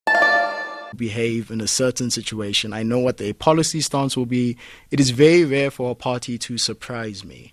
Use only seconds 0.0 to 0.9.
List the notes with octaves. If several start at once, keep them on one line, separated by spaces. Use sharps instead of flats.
A5
F5
D5